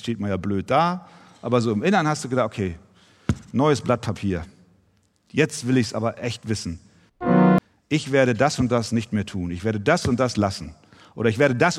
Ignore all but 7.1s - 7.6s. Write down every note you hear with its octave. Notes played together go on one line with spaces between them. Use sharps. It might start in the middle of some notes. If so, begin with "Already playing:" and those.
D#3 F#3 B3 F4